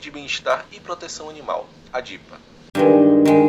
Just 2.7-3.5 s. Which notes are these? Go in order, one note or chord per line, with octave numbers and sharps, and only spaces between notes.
G2 D#3 G#3
D#3 G#3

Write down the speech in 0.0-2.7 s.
de Bem-Estar e Proteção Animal, a DIPA.